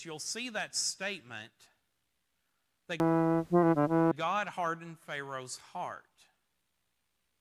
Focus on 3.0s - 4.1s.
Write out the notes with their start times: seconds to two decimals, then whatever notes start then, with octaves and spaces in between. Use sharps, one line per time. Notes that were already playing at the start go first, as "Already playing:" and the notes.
Already playing: E3
3.51 F3
3.63 E3
3.76 D3
3.89 E3